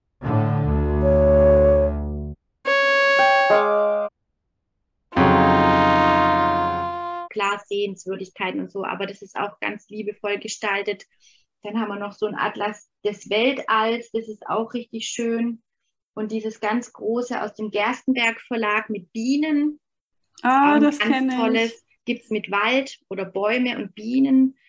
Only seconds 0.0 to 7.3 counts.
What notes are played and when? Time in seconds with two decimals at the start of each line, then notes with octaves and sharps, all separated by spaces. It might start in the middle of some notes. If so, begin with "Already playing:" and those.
0.21 A2 D3
0.66 D2
1.03 C#5
2.67 C#5
3.19 G5
3.50 G#3 F5 D6
5.17 F2 C#3 F#3 D#4 F4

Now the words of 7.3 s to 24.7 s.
Klar, Sehenswürdigkeiten und so, aber das ist auch ganz liebevoll gestaltet. Dann haben wir noch so ein Atlas des Weltalls, das ist auch richtig schön. Und dieses ganz große aus dem Gerstenberg Verlag mit Bienen. Ah, das kenne ich. tolles. Gibt es mit Wald oder Bäume und Bienen.